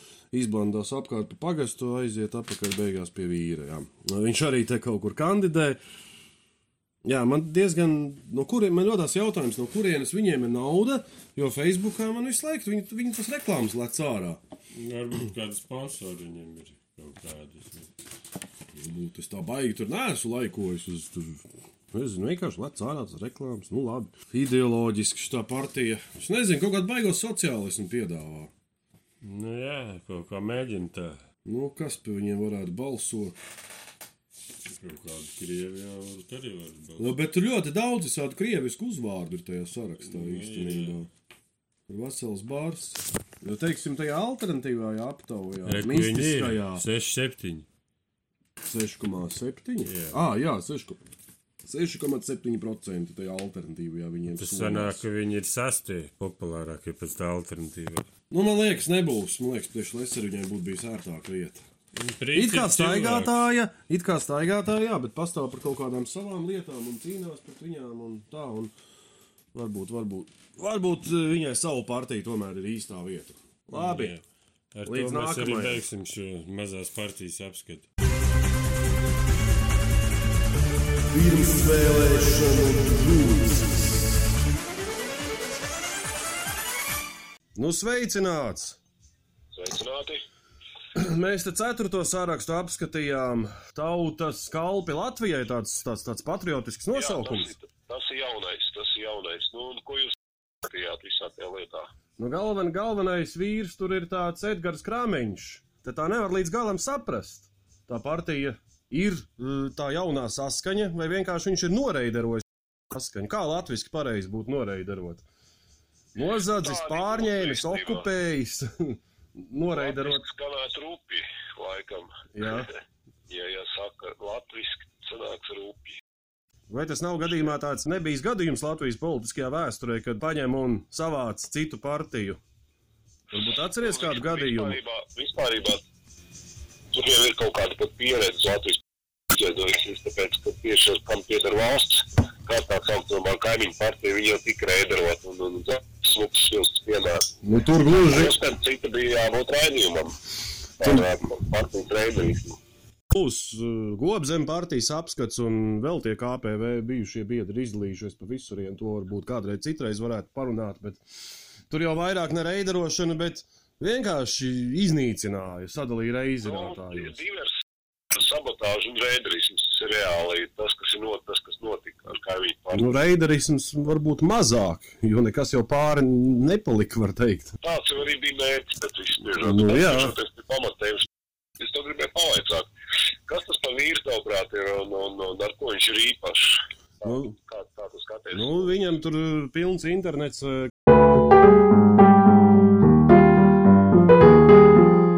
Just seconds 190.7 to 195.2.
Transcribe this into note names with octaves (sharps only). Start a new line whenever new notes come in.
D2 B4
D2
G4
G3 G#4
G#2
G3 G4
G#2
G3
D#2
G3 F4
G3
G2
F3
B4
D#2 G#4
G3 G#4
F3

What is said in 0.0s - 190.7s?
Izblandās apkārt pa pagastu, aiziet atpakaļ beigās pie vīra. Jā. Viņš arī te kaut kur kandidē. Jā, man diezgan, no kuriem man rodās jautājums, no kurienes viņiem ir nauda, jo Facebookā man visu laiku viņi, viņi tas reklāmas lec ārā. Varbūt kāda sponsori viņiem ir kaut kādas. Varbūt es tā baigi tur neesmu laikojis uz tur. Nezinu, vienkārši lec ārā tas reklāmas. Nu, labi. Ideoloģiski šī partija. Es nezinu, kaut kādu baigo sociālismu piedāvā. Nu jā, kaut kā mēģina tā. Nu, kas pie viņiem varētu balsot? Kaut kādu Krievijā varbūt arī var būt. Nu, bet tur ļoti daudz tādu krievisku uzvārdu ir tajā sarakstā īstenībā. Tur vesels bārs. Jo, teiksim, tajā alternatīvajā aptaujā, ir? mistiskajā 6, 7. 6,7. Jā. Ah, jā, 6. 6,7% tajā alternatīvajā viņiem Tas solās. sanāk, ka viņi ir sastie populārākie pēc tā alternatīva. Nu, man liekas, nebūs. Man liekas, tieši Lesera viņai būtu bijis ērtāk vieta. It kā staigātāja, it kā staigātāja, jā, bet pastāv par kaut kādām savām lietām un cīnās pret viņām un tā. Un varbūt, varbūt, varbūt eh, viņai savu partiju tomēr ir īstā vieta. Labi. Jā. Ar Līdz to mēs arī nākamajai. beigsim šo mazās partijas apskatu. Pirmsvēlēšanu brūces. Nu, sveicināts! Sveicināti! Mēs te ceturto sārakstu apskatījām. Tautas kalpi Latvijai tāds, tāds, tāds patriotisks Jā, nosaukums. tas, ir, tas ir jaunais, tas ir jaunais. Nu, un ko jūs skatījāt visā tajā lietā? Nu, galven, galvenais vīrs tur ir tāds Edgars Krāmeņš. Te tā nevar līdz galam saprast. Tā partija ir uh, tā jaunā saskaņa, vai vienkārši viņš ir noreiderojis paskaņu. Kā latviski pareizi būtu noreidarot? Nozadzis, pārņēmis, okupējis, noreidarot. Skanētu rupi, laikam. Jā. ja, ja saka latviski, sanāks rupi. Vai tas nav gadījumā tāds nebijis gadījums Latvijas politiskajā vēsturē, kad paņem un savāc citu partiju? Varbūt atceries kādu gadījumu? Vispārībā, vispārībā tur jau ir kaut kāda pat pieredze Latvijas izveidojusies, tāpēc, ka tieši ar kam pieder valsts, kā tā saucamā kaimiņu partija, viņi jau tika rēderot un, un, un smuks vilks piemērs. Nu, tur gluži Uzskat, cita bija jābūt raidījumam par uh, partijas reiderismu. būs uh, gobzem partijas apskats un vēl tie KPV bijušie biedri izdalījušies pa visurien. To varbūt kādreiz citreiz varētu parunāt, bet tur jau vairāk ne reiderošana, bet vienkārši iznīcināja, sadalīja Nu, reizinātājus. divers sabotāžu un reiderisms, ir reāli tas, kas ir not, tas, kas notika ar kaimiņu partiju. Nu, reiderisms varbūt mazāk, jo nekas jau pāri nepalika, var teikt. Tāds jau arī bija mērķis, bet viss biežāk. Nu, ir pamatējums. Es to gribēju pavaicāt. Kas tas par vīru tavuprāt ir un, un, un ar ko viņš ir īpašs? Kā, Nu, kā, kā tu skaties? Nu, viņam tur ir pilns internets, eh,